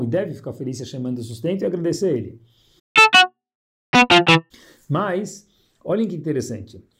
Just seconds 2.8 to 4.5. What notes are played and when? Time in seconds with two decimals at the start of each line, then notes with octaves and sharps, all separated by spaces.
2.98 A4
3.14 F#4
3.95 B3
4.11 F3
4.29 E3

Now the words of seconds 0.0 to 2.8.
E deve ficar feliz se chamando sustento e agradecer ele.